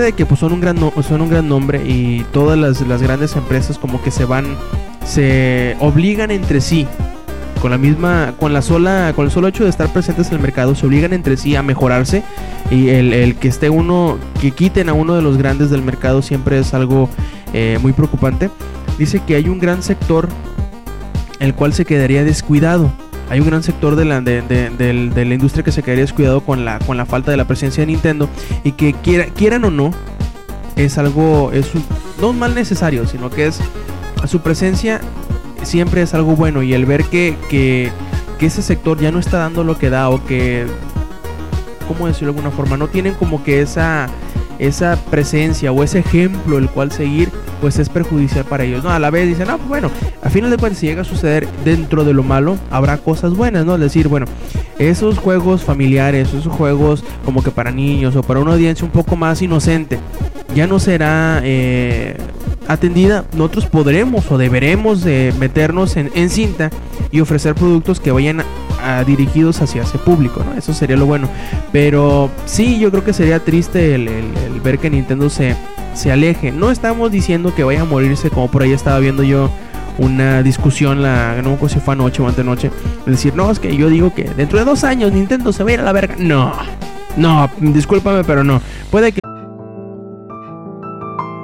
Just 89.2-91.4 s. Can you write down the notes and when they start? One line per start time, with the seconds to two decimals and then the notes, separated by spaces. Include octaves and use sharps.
89.24 A2 E6
89.41 G3
89.59 A2
89.76 G3
89.95 A2
90.12 G3
90.30 A2 D6
90.48 E3
90.65 G3
90.83 A2 E6
91.01 A2 D6
91.18 E3 C6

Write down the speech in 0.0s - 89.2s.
de que pues, son, un gran no- son un gran nombre y todas las, las grandes empresas como que se van, se obligan entre sí con la misma, con la sola, con el solo hecho de estar presentes en el mercado, se obligan entre sí a mejorarse y el, el que esté uno, que quiten a uno de los grandes del mercado siempre es algo eh, muy preocupante. Dice que hay un gran sector el cual se quedaría descuidado. Hay un gran sector de la, de, de- de la industria que se quedaría descuidado con la, con la falta de la presencia de Nintendo y que quiera, quieran o no, es algo, es un- no un mal necesario, sino que es su presencia siempre es algo bueno y el ver que, que, que ese sector ya no está dando lo que da o que, ¿cómo decirlo de alguna forma? No tienen como que esa, esa presencia o ese ejemplo el cual seguir, pues es perjudicial para ellos. No, a la vez dicen, pues bueno, a final de cuentas, si llega a suceder dentro de lo malo, habrá cosas buenas, ¿no? Es decir, bueno, esos juegos familiares, esos juegos como que para niños o para una audiencia un poco más inocente, ya no será eh, atendida. Nosotros podremos o deberemos de meternos en, en cinta y ofrecer productos que vayan a- dirigidos hacia ese público, ¿no? Eso sería lo bueno. Pero sí, yo creo que sería triste el, ver que Nintendo se, se aleje. No estamos diciendo que vaya a morirse, como por ahí estaba viendo yo una discusión, la, no si fue anoche o antenoche, decir, no, es que yo digo que dentro de dos años Nintendo se va a ir a la verga. No, no, discúlpame, pero no. Puede que